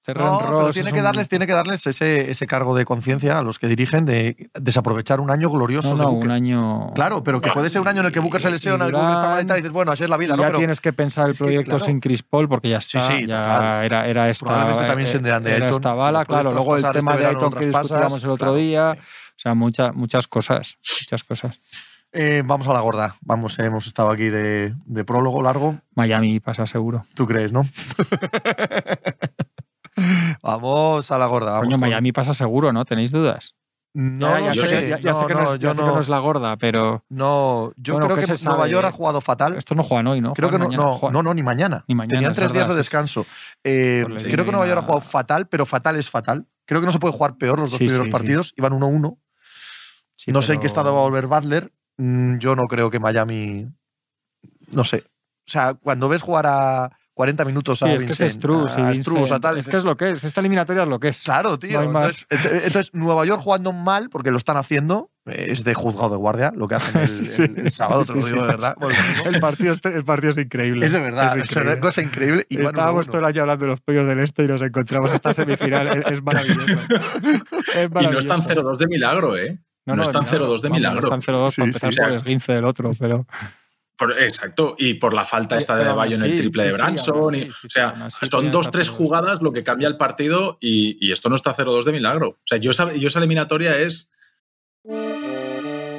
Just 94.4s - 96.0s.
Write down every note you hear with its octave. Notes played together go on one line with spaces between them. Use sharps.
A3 D4 D#5
C3
D3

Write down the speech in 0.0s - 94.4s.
No, pero tiene que un- darles, tiene que darles ese, ese cargo de conciencia a los que dirigen de desaprovechar un año glorioso No, de no, Booker. un año. Claro, pero que puede ser un año en el que Booker se lesiona, y tal, y dices, bueno, así es la vida, ya Pero tienes que pensar el proyecto claro. sin Chris Paul porque ya está. sí, ya era, era esta. Probablemente también se tendrán de era Ayton, esta bala, claro. Luego el traspasar tema este de Ayton que discutíamos el otro claro. día. O sea, muchas muchas cosas. Muchas cosas. eh, vamos a la gorda. Vamos, hemos estado aquí de, de prólogo largo. Miami pasa seguro. ¿Tú crees, no? vamos a la gorda. Vamos Coño, Miami pasa seguro, ¿no? ¿Tenéis dudas? No ya, lo ya yo sé, ya- ya no, sé que no, no, es, yo ya sé que no es la gorda, pero No, yo Bueno, creo ¿qué que Nueva? York ha jugado fatal. estos no juegan hoy, ¿no? Creo que no, no, mañana, juegan- no, no, ni mañana. Ni mañana, Tenían es tres días de descanso. Eh, creo que Nueva. York ha jugado fatal, pero fatal es fatal. Creo que no se puede jugar peor los dos Sí, primeros sí, sí. partidos. Iban 1-1. Sí, no sé en qué estado va a volver Butler. Mm, Yo no creo que Miami. No sé. O sea, cuando ves jugar a 40 minutos Sí, a es que es Struz y a Struz, a tal, Es que es lo que es. Esta eliminatoria es lo que es. Claro, tío. No hay más. entonces, ent- entonces, Nueva York jugando mal, porque lo están haciendo. es de juzgado de guardia lo que hacen el, el- el sábado, te lo Sí, digo sí. de verdad. Bueno, El partido, es- el partido es increíble. es de verdad, Es es, una cosa increíble. Y Estábamos bueno, todo el año hablando de los pollos del este y nos encontramos esta semifinal. es, es maravilloso. Es Y no están maravilloso. 0-2 de milagro, ¿eh? no están 0-2 de milagro. No están 0-2 Sí, para sí, empezar o sea, por el esguince del otro, pero. Por- exacto, y por la falta esta de Bayo en el así, triple sí, de sí, Branson. aún y- sí, o sí, sea, son dos, que tres jugadas lo que cambia el partido y, y esto no está 0-2 de milagro. O sea, yo esa, yo esa eliminatoria es.